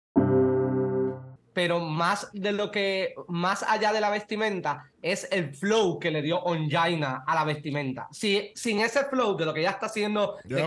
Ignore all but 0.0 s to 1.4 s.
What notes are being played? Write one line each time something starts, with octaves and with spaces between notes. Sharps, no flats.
G2 C3